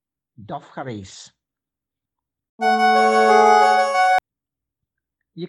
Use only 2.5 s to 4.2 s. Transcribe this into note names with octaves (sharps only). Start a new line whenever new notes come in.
A3 F#5
F#5
C#5
F#5
G#4
F#5
C#5
C#5
F#5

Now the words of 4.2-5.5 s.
Je